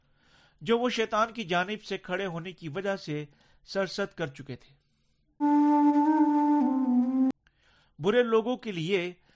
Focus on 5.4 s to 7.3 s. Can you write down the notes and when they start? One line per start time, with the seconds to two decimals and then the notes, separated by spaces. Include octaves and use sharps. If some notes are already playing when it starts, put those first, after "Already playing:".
Already playing: D4
5.93 D4
6.06 D#4
6.18 D4
6.61 B3
6.66 C4
6.85 B3
7.03 C4